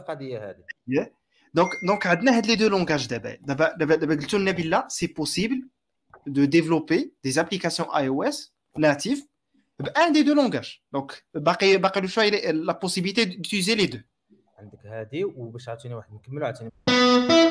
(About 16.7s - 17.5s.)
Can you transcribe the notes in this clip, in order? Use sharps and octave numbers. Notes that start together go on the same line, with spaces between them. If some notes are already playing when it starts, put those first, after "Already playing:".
B3
E4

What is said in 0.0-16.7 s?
القضية هذه donc donc عندنا هاد les deux langages دابا. دابا دابا دابا قلتوا لنا بلا c'est possible de développer des applications iOS natives par un des deux langages. donc باقي باقي له شوية la possibilité d'utiliser les deux عندك هذه وباش عاوتاني واحد نكملوا عاوتاني